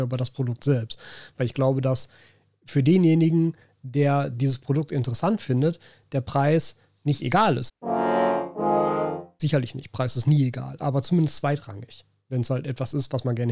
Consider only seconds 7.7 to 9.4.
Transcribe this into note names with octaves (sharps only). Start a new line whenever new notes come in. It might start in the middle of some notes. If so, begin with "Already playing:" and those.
F#2 D3 F3 F#3 A#3
F2 D#3 F3 G#3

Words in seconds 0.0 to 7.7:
über das Produkt selbst. Weil ich glaube, dass für denjenigen, der dieses Produkt interessant findet, der Preis nicht egal ist.